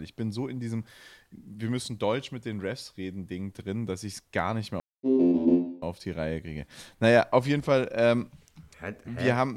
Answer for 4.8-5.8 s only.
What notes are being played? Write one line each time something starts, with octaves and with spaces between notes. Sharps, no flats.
C3
F2
E2
F2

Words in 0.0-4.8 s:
Ich bin so in diesem, wir müssen Deutsch mit den Refs reden Ding drin, dass ich es gar nicht mehr